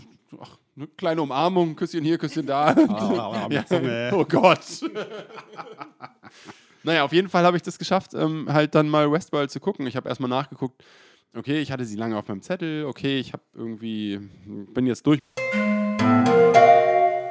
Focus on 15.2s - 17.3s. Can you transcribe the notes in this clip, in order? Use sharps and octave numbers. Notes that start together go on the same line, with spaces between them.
C5
G#3
A2 B3
F3 A#4
F#4 D#5 F5 G5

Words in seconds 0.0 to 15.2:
ach, eine kleine Umarmung, Küsschen hier, Küsschen da. Mit Zunge. Oh Gott. naja, auf jeden Fall habe ich das geschafft, ähm, halt dann mal Westworld zu gucken. Ich habe erstmal nachgeguckt, okay, ich hatte sie lange auf meinem Zettel, okay, ich habe irgendwie, bin jetzt durch